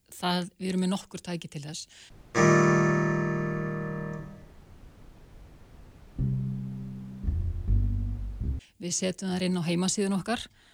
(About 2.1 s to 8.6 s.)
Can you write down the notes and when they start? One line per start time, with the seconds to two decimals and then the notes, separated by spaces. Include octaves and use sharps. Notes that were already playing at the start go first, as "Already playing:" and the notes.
2.35 A#2 D#3 G3 A3
6.18 C3 G3
7.23 D#1 F2
7.68 G1 A#3
8.40 C2 A#2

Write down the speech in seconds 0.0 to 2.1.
það, við erum með nokkur tæki til þess